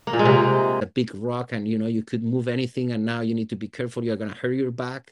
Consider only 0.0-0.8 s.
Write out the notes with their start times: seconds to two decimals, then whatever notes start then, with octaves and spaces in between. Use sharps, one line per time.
0.07 A#3
0.13 A#2
0.19 G#3
0.25 C3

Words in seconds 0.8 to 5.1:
a big rock and you know you could move anything and now you need to be careful you're going to hurt your back.